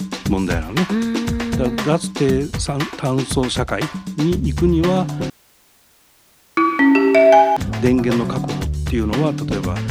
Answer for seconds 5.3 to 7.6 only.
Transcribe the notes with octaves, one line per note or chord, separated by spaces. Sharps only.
E4
C#4
G4
E5
G#5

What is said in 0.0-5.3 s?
問題なのね。だから脱低酸炭素社会に行くには